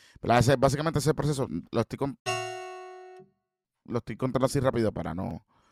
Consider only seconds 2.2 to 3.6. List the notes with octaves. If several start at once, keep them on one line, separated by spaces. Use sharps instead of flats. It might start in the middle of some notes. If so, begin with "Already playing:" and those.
F#4 E5 F5 C#6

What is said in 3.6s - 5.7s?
lo estoy contando así rápido para no,